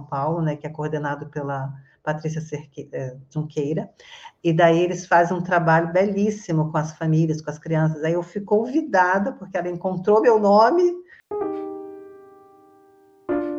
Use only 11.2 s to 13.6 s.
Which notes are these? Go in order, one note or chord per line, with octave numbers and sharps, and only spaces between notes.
G#4
D#4 G4
D4 F4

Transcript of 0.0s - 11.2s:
Paulo, né, que é coordenado pela Patrícia eh, Junqueira, e daí eles fazem um trabalho belíssimo com as famílias, com as crianças. Aí eu fui convidada, porque ela encontrou meu nome